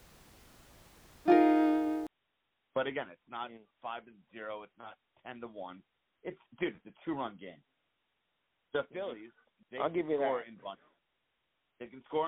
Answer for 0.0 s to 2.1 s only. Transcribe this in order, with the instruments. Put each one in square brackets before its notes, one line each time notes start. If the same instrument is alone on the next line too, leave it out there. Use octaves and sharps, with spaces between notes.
[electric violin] D#4 [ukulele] F4 G#4 A#4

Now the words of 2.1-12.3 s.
But again, it's not Mm. five to zero. It's not ten to one. It's dude, it's a two run game. The Phillies, they I'll can give you score that. in bunches. They can score